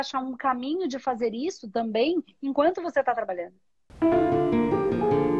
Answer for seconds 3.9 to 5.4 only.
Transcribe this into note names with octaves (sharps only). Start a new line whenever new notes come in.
E4
D3 F4
D3
A#3
F3 G4
F3
G#4
D3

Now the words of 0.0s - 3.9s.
achar um caminho de fazer isso também enquanto você está trabalhando.